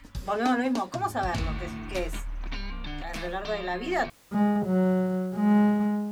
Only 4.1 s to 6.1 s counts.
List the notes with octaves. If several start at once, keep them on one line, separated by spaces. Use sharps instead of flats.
G#3
F#3
G#3